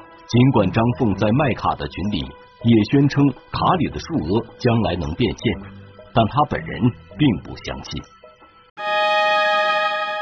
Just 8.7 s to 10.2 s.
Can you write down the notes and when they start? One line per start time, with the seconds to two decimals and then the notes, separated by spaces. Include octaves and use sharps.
8.82 D#5 G#5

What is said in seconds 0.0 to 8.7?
尽管张凤在卖卡的群里也宣称卡里的数额将来能变现，但他本人并不相信。